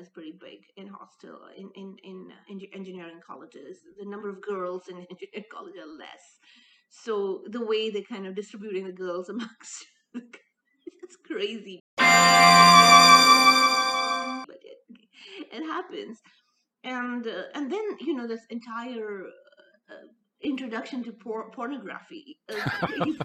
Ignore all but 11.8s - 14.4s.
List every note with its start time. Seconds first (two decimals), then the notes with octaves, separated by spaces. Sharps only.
12.01 C4 F5 D6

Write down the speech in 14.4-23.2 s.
but it it happens, and uh, and then you know this entire uh, uh, introduction to por- pornography.